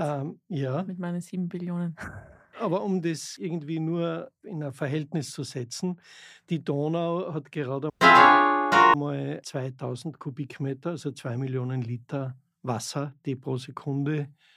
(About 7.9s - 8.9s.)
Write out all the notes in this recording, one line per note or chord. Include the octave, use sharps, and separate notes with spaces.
C4 E4 F4 G#4 E5 F5
D4 G#4 C#5 F5
F4 F#4 A#4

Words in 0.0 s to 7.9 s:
Ähm, ja. Mit meinen 7 Billionen. Aber um das irgendwie nur in ein Verhältnis zu setzen, die Donau hat gerade